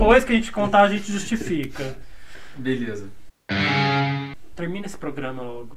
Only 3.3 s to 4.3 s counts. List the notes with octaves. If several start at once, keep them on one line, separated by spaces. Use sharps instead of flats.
G2
D3
C#3